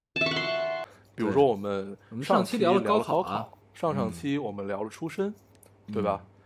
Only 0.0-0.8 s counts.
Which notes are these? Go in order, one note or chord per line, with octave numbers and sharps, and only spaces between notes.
A5
E5
C#6
F#5
C6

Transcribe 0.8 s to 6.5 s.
比如说我们我们上上期聊了高考上上期我们聊了出身，对吧？